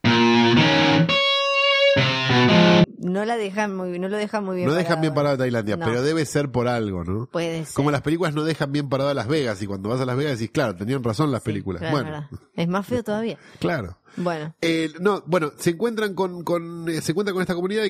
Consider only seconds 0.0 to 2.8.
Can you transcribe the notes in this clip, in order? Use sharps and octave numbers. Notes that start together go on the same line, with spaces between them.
A#2
D#3 C#4
C#5
C3
B2
F3 G#3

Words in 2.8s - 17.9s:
no la dejan muy, no lo dejan muy bien. no dejan parado. bien parada Tailandia, No. pero debe ser por algo, ¿no? Puede ser. Como las películas no dejan bien parado a Las Vegas, y cuando vas a Las Vegas decís, claro, tenían razón las Sí, películas. claro, bueno. Es más feo todavía. claro. Bueno, Eh, no, bueno, se encuentran con, con eh, se encuentran con esta comunidad y